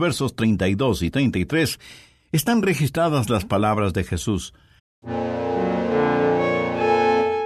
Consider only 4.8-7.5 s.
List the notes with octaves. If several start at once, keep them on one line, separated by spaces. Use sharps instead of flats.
F2 A#2
F#3
D3
C#5
A4 G#5